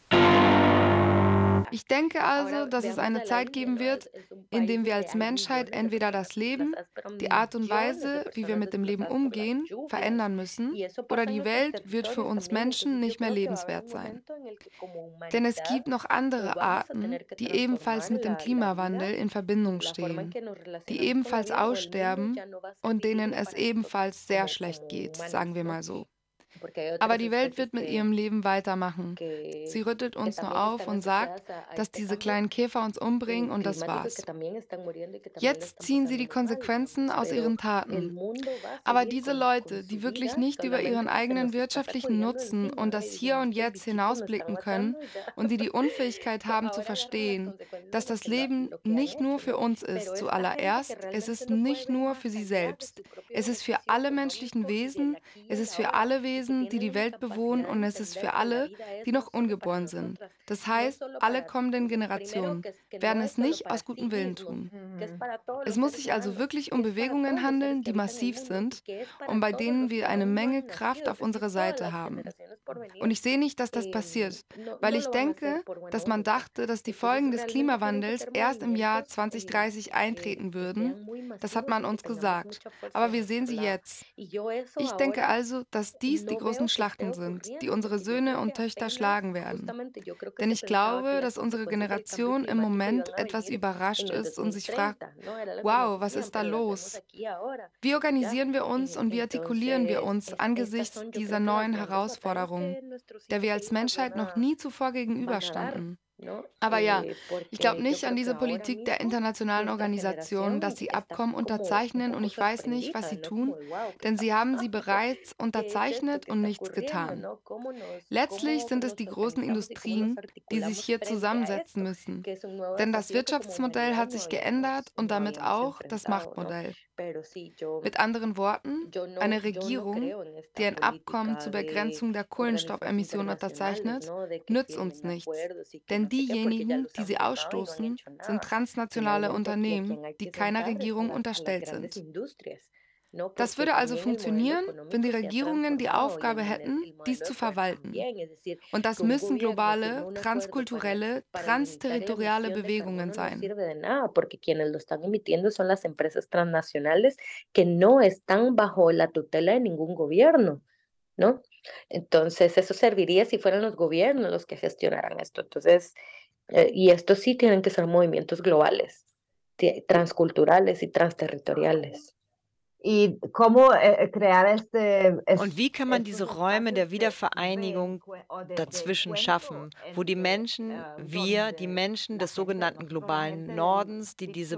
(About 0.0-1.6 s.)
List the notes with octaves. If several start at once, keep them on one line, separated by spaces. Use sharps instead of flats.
G2 F4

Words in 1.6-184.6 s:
Ich denke also, dass es eine Zeit geben wird, in dem wir als Menschheit entweder das Leben, die Art und Weise, wie wir mit dem Leben umgehen, verändern müssen, oder die Welt wird für uns Menschen nicht mehr lebenswert sein. Denn es gibt noch andere Arten, die ebenfalls mit dem Klimawandel in Verbindung stehen, die ebenfalls aussterben und denen es ebenfalls sehr schlecht geht, sagen wir mal so. Aber die Welt wird mit ihrem Leben weitermachen. Sie rüttelt uns nur auf und sagt, dass diese kleinen Käfer uns umbringen und das war's. Jetzt ziehen sie die Konsequenzen aus ihren Taten. Aber diese Leute, die wirklich nicht über ihren eigenen wirtschaftlichen Nutzen und das Hier und Jetzt hinausblicken können und die die Unfähigkeit haben zu verstehen, dass das Leben nicht nur für uns ist zuallererst, es ist nicht nur für sie selbst, es ist für alle menschlichen Wesen, es ist für alle Wesen, die die Welt bewohnen und es ist für alle, die noch ungeboren sind. Das heißt, alle kommenden Generationen werden es nicht aus gutem Willen tun. Es muss sich also wirklich um Bewegungen handeln, die massiv sind und bei denen wir eine Menge Kraft auf unserer Seite haben. Und ich sehe nicht, dass das passiert, weil ich denke, dass man dachte, dass die Folgen des Klimawandels erst im Jahr 2030 eintreten würden. Das hat man uns gesagt. Aber wir sehen sie jetzt. Ich denke also, dass dies die großen Schlachten sind, die unsere Söhne und Töchter schlagen werden. Denn ich glaube, dass unsere Generation im Moment etwas überrascht ist und sich fragt, wow, was ist da los? Wie organisieren wir uns und wie artikulieren wir uns angesichts dieser neuen Herausforderungen, der wir als Menschheit noch nie zuvor gegenüberstanden? Aber ja, eh, ich glaube nicht an diese Politik der internationalen Organisationen, dass sie Abkommen unterzeichnen und ich weiß nicht, was sie tun, denn sie haben sie bereits unterzeichnet und nichts getan. Letztlich sind es die großen Industrien, die sich hier zusammensetzen müssen, denn das Wirtschaftsmodell hat sich geändert und damit auch das Machtmodell. Mit anderen Worten, eine Regierung, die ein Abkommen zur Begrenzung der Kohlenstoffemissionen unterzeichnet, nützt uns nichts, denn diejenigen, die sie ausstoßen, sind transnationale Unternehmen, die keiner Regierung unterstellt sind. Das würde also funktionieren, wenn die Regierungen die Aufgabe hätten, dies zu verwalten. Und das müssen globale, transkulturelle, transterritoriale Bewegungen sein. Porque quienes lo están emitiendo son las empresas transnacionales que no están bajo la tutela de ningún gobierno, ¿no? Entonces, eso serviría si fueran los gobiernos los que gestionaran esto. Entonces, eh, y esto sí tienen que ser movimientos globales, transculturales y transterritoriales. Y cómo eh, crear este, Und wie kann man diese Räume der Wiedervereinigung dazwischen schaffen, wo die Menschen, eh, wir, die Menschen des sogenannten globalen Nordens, die diese